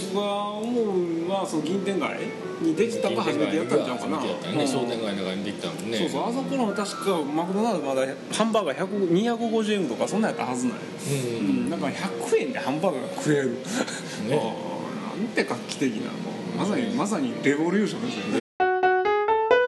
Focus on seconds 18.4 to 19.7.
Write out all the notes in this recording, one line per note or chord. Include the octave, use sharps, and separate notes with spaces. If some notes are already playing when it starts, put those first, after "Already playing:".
F#4
F#4
G#4
A4
B4